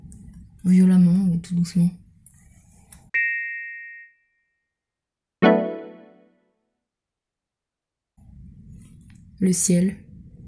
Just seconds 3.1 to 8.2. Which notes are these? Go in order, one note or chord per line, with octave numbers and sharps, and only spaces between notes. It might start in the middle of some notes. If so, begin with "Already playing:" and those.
A#6 C7 D7 E7
F#3 A3 B3 D4 E4